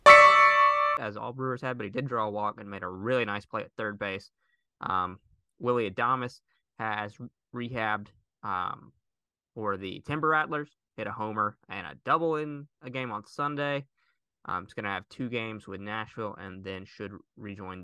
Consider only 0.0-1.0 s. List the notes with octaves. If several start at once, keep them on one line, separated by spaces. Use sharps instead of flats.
D5 C#6 E6 B6 C#7